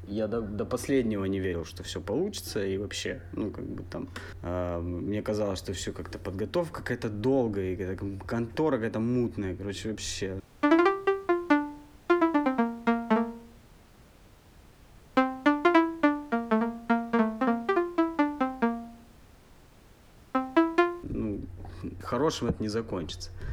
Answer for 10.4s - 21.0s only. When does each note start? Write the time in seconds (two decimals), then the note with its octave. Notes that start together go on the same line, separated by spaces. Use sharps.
10.63 D4
10.71 E4
10.79 F4
10.85 G4
11.07 G4
11.29 F4
11.50 D4
12.10 F4
12.21 E4
12.34 D4
12.46 C4
12.58 A#3
12.87 A#3
13.10 A3
13.16 A#3
15.17 C4
15.46 D4
15.65 F4
15.75 E4
16.03 D4
16.32 A#3
16.51 A3
16.61 A#3
16.90 A#3
17.13 A#3
17.19 A3
17.41 C4
17.47 A#3
17.69 G4
17.76 F4
17.98 E4
18.19 D4
18.41 C4
18.62 A#3
20.35 C4
20.57 E4
20.78 F4